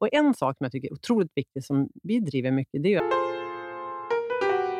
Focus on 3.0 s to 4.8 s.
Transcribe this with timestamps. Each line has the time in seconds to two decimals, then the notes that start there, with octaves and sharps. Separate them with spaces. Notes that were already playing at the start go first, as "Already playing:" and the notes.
Already playing: F4 G#4 A4
3.11 C5
4.10 A#4
4.30 B4
4.41 G4
4.49 F#4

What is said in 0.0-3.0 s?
Och En sak som jag tycker är otroligt viktig, som vi driver mycket, det är